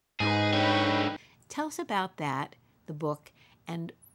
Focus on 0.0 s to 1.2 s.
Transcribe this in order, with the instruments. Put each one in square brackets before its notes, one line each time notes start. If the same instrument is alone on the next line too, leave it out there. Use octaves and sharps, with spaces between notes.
[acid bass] G#2 [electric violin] D#4 B4 [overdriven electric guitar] G#4
[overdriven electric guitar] D3 C#5 [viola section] G5 B5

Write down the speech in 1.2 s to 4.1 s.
Tell us about that, the book, and